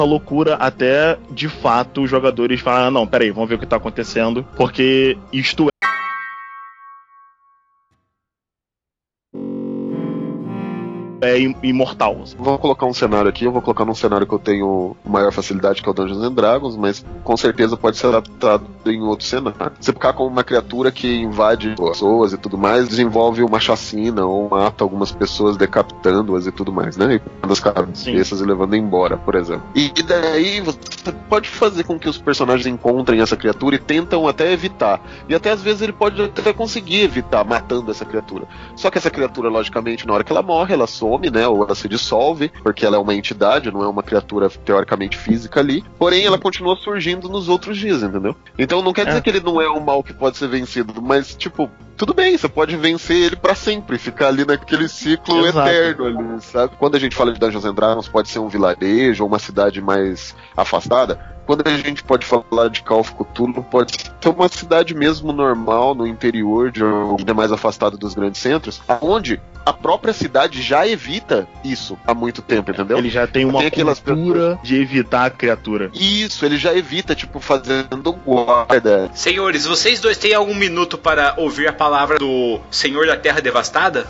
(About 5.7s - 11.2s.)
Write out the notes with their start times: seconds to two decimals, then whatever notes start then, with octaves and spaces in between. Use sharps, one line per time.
5.82 C#6 E6 G6 A#6 B6 C#7
9.34 F#1
9.87 D3 E3 G#3
10.42 A#2 F3 G3